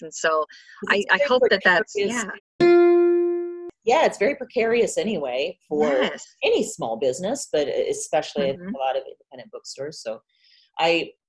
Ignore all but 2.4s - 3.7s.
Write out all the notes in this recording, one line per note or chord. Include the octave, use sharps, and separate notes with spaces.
F4